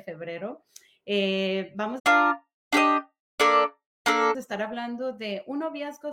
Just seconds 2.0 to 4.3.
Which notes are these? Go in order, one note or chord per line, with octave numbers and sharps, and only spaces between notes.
D4 F4 A#4
D4 G4 C5 D#5
A#3 D4 A4 D5
A#3 D4 A4